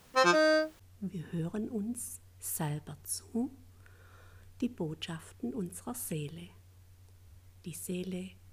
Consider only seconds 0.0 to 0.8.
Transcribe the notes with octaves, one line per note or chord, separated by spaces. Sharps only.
C4
F3
D#4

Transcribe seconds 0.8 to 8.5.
wir hören uns selber zu, die Botschaften unserer Seele. Die Seele